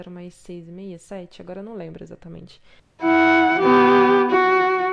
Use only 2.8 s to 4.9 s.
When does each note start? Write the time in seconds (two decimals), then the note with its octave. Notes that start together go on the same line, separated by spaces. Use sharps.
3.02 E4 F#5
3.59 B3 G4
4.31 F#4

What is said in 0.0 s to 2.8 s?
era mais 6 e meia, 7, agora eu não lembro exatamente,